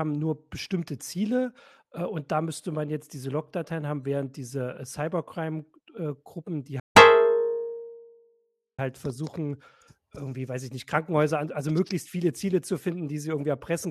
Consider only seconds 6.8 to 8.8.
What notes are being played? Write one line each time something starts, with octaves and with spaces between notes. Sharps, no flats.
G#4 A#4 C5 C#5 E5 A5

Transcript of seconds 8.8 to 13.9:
halt versuchen, irgendwie, weiß ich nicht, Krankenhäuser, also möglichst viele Ziele zu finden, die sie irgendwie erpressen